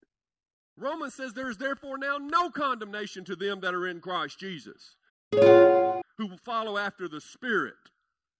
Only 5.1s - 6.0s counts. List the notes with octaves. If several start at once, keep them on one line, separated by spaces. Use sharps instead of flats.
F4 G#4 C#5 F#5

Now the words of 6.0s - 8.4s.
who will follow after the Spirit.